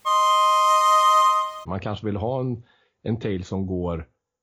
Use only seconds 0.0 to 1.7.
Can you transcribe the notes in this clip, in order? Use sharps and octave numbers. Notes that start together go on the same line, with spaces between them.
D#5 C6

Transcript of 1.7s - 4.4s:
Man kanske vill ha en, en tail som går